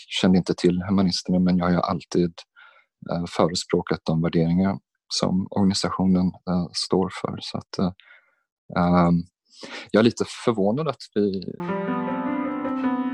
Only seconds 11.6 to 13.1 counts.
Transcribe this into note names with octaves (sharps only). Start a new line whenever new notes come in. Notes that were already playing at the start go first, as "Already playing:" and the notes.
Already playing: F3
G3
B3
C4
D4
C4
C4
B3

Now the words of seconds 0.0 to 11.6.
kände inte till humanisterna men jag har alltid eh, förespråkat de värderingar som organisationen står för. Så att, jag är lite förvånad att vi